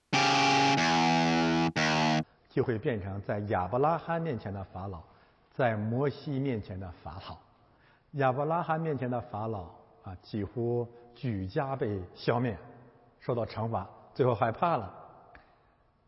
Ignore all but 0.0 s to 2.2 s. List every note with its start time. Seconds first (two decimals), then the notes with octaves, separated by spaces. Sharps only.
0.14 C#3 G4
0.77 E2
1.77 D#2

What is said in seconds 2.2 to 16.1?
就会变成在亚伯拉罕面前的法老，在摩西面前的法老。亚伯拉罕面前的法老啊，几乎举家被消灭，受到惩罚，最后害怕了。